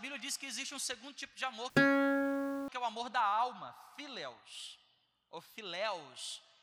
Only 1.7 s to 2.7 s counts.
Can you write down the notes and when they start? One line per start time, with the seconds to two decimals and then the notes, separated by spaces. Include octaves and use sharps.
1.77 C#4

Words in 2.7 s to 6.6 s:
que é o amor da alma, fileus, ou filéus,